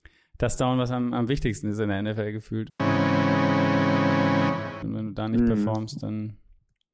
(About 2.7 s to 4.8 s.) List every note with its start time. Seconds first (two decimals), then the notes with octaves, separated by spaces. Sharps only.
2.80 G#2 C#3 E3 C4 C#4